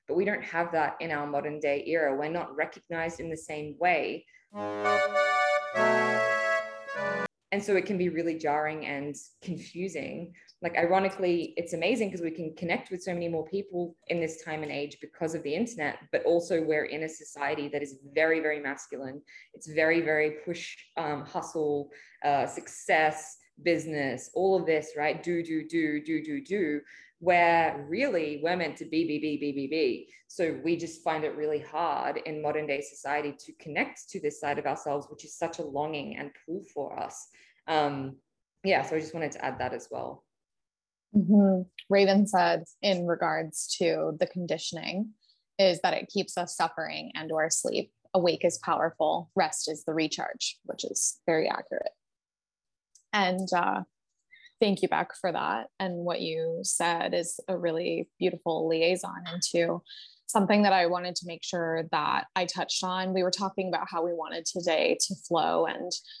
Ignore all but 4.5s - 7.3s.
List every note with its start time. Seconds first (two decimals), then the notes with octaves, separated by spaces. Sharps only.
4.54 G#2 G#3
4.84 D5 F#5
5.15 D5 F#5
5.74 B2 F#3 A3 C#5 E5
6.87 C#5
6.95 F#2 C#3 G#3 B4 D5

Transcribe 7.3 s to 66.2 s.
And so it can be really jarring and confusing. Like, ironically, it's amazing because we can connect with so many more people in this time and age because of the internet, but also we're in a society that is very, very masculine. It's very, very push, um, hustle, uh, success, business, all of this, right? Do, do, do, do, do, do, where really we're meant to be, be, be, be, be, be. So we just find it really hard in modern day society to connect to this side of ourselves, which is such a longing and pull for us. Um, yeah, so I just wanted to add that as well. Mm-hmm. Raven said in regards to the conditioning is that it keeps us suffering and or asleep. Awake is powerful, rest is the recharge, which is very accurate. And uh, thank you, Beck, for that. And what you said is a really beautiful liaison into something that I wanted to make sure that I touched on. We were talking about how we wanted today to flow and